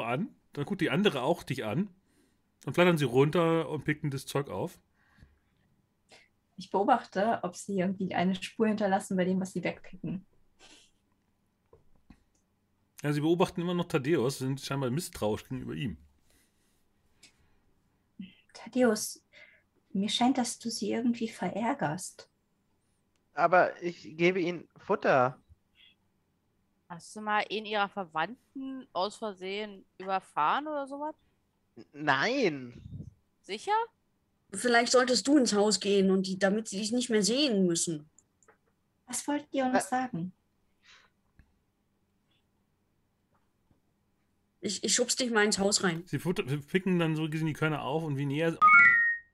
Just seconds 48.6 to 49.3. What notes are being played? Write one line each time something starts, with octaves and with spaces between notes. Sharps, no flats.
D#6
C#7
F6
B6
A#6